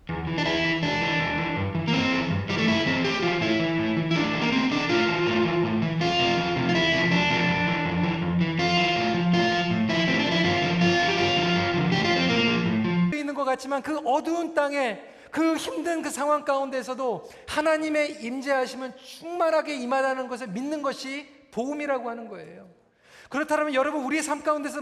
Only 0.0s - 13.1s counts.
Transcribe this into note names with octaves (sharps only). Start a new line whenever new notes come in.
E2
E3
D4
E2 E4
E3
E2 D4
E3
E2
E3
G2
E3
A#3
G2 C4
E3
G2
E3 G3
A3
G2 E4
E3 C4
A2 G4
E3 F4
A2 E4
E3
A2
E3
E4
A2 D4
E3
A#3
A2 C4
E3 D4
A2 F4
E3
A2
E3
A2
E3
E2 F4
C3 F3
E2
C3 F3
F4
E2 E4
C3 F3
E2 D4
C3 F3
F2
E3
F2
E3
F2
E3
F2 F4
E3
A2
F3
A2 F4
F3
A2
F3 E4
A2 C4
E4
D4
F3
E4
G2 F4
D3 F3
G2 F4
D3 F3
G4
G2 F4
D3 F3
G2
D3 F3
A2 G4
F4
F3
C4
A2 A#3
F3
A2
F3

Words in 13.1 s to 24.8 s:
있는 것 같지만 그 어두운 땅에 그 힘든 그 상황 가운데서도 하나님의 임재하심은 충만하게 임하다는 것을 믿는 것이 복음이라고 하는 거예요. 그렇다면 여러분 우리의 삶 가운데서